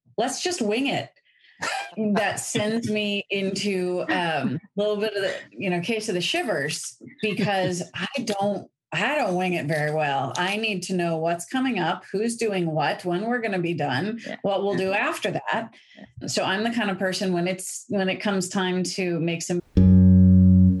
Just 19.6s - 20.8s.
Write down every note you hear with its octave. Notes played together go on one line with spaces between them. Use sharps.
F#2